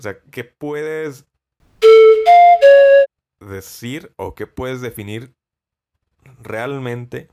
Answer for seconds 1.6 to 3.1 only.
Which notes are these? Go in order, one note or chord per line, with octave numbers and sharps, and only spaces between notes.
A4
F5
C#5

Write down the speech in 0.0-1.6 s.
sea, ¿qué puedes